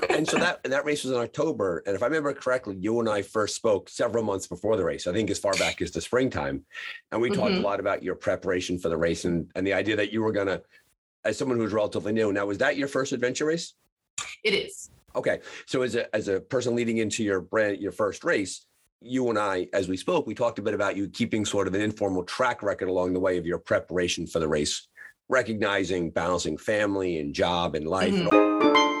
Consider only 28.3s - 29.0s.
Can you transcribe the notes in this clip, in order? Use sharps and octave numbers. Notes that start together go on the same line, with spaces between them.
D#4 G#4 C5 D#6
D4 F4 A4 D6
C6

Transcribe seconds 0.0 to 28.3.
and so that that race was in October. And if I remember correctly, you and I first spoke several months before the race. I think as far back as the springtime, and we talked a Mhm. lot about your preparation for the race and and the idea that you were gonna, as someone who's relatively new. Now, was that your first adventure race? it is. Okay, so as a as a person leading into your brand your first race. You and I, as we spoke, we talked a bit about you keeping sort of an informal track record along the way of your preparation for the race, recognizing balancing family and job and life and Mhm.